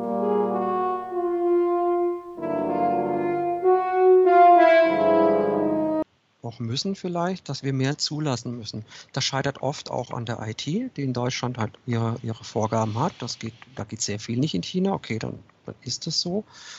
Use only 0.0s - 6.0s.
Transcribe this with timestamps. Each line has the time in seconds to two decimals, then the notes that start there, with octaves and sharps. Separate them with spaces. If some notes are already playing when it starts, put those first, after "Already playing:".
Already playing: A#2 G3 A#3
0.19 G#4
0.49 F#4
1.13 F4
2.37 G2 D3 F#3 A#3 E4
2.68 F4
3.00 F4
3.63 F#4
4.24 F4
4.56 E4
4.87 G2 D3 F3 G#3 E4
5.50 D#4